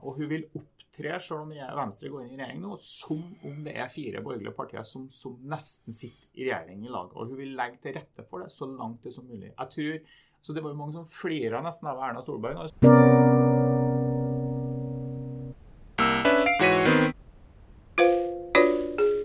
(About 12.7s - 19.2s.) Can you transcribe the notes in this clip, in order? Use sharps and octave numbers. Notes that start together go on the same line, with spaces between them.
C3 B3 C#4 A#4 D5
C2 A#3 E6
C#4 D4 B4 E5
F5 C7 D7
G#2 E3 F#4 C#5 B6 D#7
D#3 B3 C4
F4 B4 C5 F5
D4 F4 F#4 B4 C#5 D5
G#4